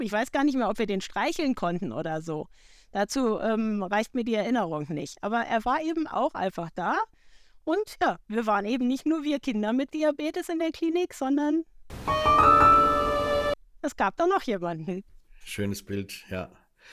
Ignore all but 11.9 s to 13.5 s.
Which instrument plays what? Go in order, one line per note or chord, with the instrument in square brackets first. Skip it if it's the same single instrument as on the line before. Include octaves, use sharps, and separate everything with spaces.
[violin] D#5 [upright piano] C#6
[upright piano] D6
D#6
[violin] D5 [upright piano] E6
[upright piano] E6
[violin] D5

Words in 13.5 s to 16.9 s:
es gab da noch jemanden. Schönes Bild, ja.